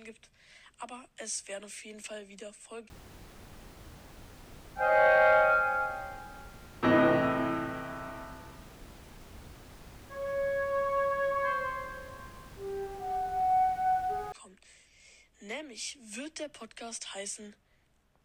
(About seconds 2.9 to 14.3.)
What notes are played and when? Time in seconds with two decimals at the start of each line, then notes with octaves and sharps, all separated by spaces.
4.78 C5 C#5 D#5 F5 G5 G#5
6.83 A2 C3 E3 D#5
10.11 C#5
11.44 C5
12.55 G4
13.00 F#5
13.28 F#5
14.09 G#4